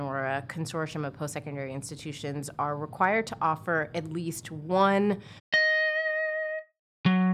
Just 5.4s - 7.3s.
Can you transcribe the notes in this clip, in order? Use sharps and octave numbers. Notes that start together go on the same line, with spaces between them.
D#5
F#3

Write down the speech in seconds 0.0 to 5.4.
or a consortium of post secondary institutions are required to offer at least one